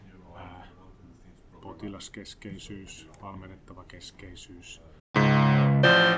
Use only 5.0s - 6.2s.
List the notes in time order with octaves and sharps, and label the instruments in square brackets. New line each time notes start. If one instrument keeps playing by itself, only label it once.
[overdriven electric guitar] C#2 [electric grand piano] G#2 B6
[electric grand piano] A1 F3 D5 [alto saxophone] C5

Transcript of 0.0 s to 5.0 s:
ää, potilaskeskeisyys, valmennettava keskeisyys,